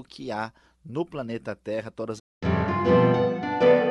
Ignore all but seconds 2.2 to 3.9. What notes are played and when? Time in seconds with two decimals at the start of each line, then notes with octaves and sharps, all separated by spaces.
2.42 F2 A2 C#3 G3
2.68 F#2 F4
2.85 B2 F3 G3 A3 B3 C4
3.14 F#5
3.43 D4
3.60 D#3 B3 A4 B4 D5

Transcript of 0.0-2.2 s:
o que há no planeta Terra, todas